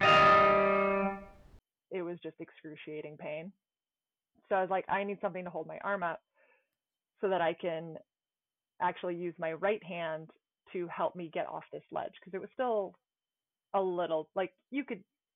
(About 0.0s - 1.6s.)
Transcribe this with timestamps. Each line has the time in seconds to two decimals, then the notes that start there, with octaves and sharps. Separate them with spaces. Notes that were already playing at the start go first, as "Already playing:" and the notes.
0.01 G3 D#5 F5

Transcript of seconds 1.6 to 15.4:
it was just excruciating pain. So I was like, I need something to hold my arm up so that I can actually use my right hand to help me get off this ledge because it was still a little like you could